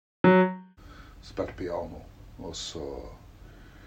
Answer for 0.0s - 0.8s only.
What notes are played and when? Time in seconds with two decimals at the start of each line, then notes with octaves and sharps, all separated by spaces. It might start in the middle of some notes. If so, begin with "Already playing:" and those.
0.24 F#3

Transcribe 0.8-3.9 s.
spilte piano. Og så